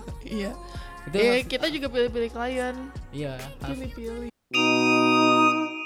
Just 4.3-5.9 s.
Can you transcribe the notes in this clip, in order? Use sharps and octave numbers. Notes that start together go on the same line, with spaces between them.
B2 D#4 D#6 D7 D#7 F7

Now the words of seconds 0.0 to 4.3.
iya Itu eh harus- kita juga pilih-pilih klien Iya, harus dipilih.